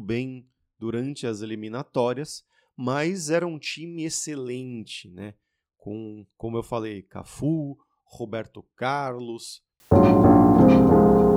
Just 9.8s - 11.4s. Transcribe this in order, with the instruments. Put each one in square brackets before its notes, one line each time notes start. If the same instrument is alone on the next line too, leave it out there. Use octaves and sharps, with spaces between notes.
[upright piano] A#1 G#2 F#3 C#4 F4
A#1 G#2 F#3 C#4 F4
C2 C3 F3 G#3 C4
C2 C3 F3 G#3 C4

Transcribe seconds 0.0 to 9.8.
bem durante as eliminatórias, mas era um time excelente, né? Com, como eu falei, Cafu, Roberto Carlos,